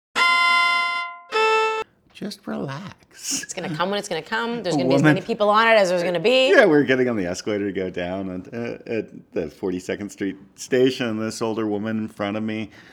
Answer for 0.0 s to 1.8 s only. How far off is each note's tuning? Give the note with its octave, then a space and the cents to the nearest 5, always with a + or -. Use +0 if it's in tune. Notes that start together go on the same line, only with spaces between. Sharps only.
F5 +0 C6 -25
A4 +0 C5 +25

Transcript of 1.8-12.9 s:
just relax It's going to come when it's going to come. There's going to be as many people on it as there's going to be. yeah, we were getting on the escalator to go down and, uh, at the 42nd Street station, this older woman in front of me